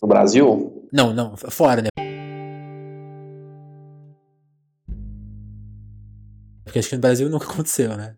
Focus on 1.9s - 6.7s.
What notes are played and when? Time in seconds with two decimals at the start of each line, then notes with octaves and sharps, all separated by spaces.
1.97 D3 G4
4.88 G#1 G#2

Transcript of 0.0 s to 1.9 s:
No Brasil? Não, não, fora, né?